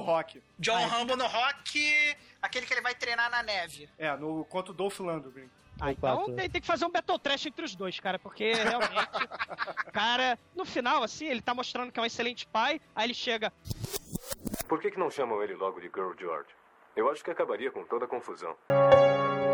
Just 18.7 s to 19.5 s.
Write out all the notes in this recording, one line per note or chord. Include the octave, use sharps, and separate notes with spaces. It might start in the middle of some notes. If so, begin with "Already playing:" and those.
Already playing: C#3 G3 C#5
C#5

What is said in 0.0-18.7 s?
rock. John Ai. Rambo no rock, aquele que ele vai treinar na neve. É, no conto Dolph Lundgren. Ah, então tem, tem que fazer um Battle Trash entre os dois, cara, porque realmente, cara, no final, assim, ele tá mostrando que é um excelente pai, aí ele chega, Por que, que não chamam ele logo de Girl George? Eu acho que acabaria com toda a confusão.